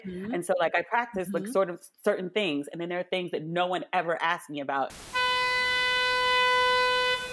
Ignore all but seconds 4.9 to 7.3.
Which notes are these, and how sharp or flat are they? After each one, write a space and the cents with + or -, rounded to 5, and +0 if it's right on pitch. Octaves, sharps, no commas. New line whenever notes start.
B4 +25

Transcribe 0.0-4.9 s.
Mhm. And so like I practice like Mhm. sort of certain things. And then there are things that no one ever asked me about.